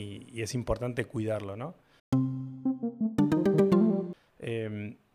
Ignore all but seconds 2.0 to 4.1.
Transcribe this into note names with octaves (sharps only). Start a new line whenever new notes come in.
C3 C4
C4
A#3
A3
D3 G3 D4
D#3 D#4
F3
G3 G4
D#3
G3 G4
F3 G3 F4
A3
G3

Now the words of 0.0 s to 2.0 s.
es importante cuidarlo, ¿no?